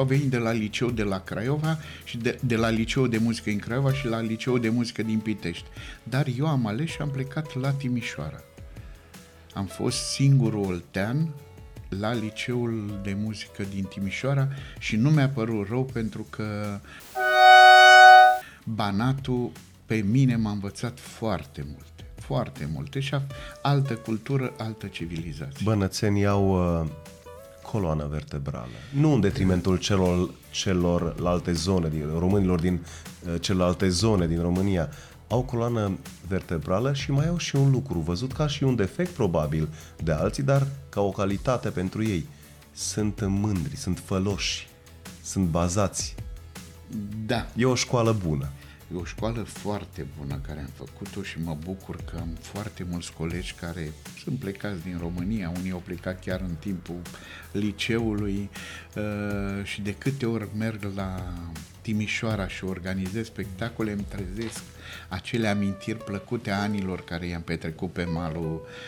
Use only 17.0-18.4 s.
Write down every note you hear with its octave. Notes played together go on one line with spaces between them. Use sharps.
F#4 D#5 F#5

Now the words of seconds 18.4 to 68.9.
Banatul pe mine m-a învățat foarte multe, foarte multe și a- altă cultură, altă civilizație. Bănățenii au uh, coloană vertebrală. Nu în detrimentul celor, celorlalte zone, din, românilor din uh, celelalte zone din România. Au coloană vertebrală și mai au și un lucru văzut ca și un defect probabil de alții, dar ca o calitate pentru ei. Sunt mândri, sunt făloși, sunt bazați. Da, E o școală bună. E o școală foarte bună care am făcut-o și mă bucur că am foarte mulți colegi care sunt plecați din România, unii au plecat chiar în timpul liceului uh, și de câte ori merg la Timișoara și organizez spectacole, îmi trezesc acele amintiri plăcute a anilor care i-am petrecut pe malul